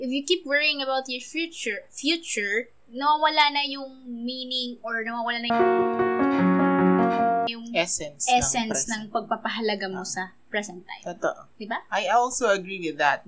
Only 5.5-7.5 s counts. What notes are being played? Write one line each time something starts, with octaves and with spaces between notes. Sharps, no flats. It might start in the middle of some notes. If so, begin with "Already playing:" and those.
Already playing: A#3
F#4
F#4
F#4
C#4
F#3
C#4
F#3
A#3
A#3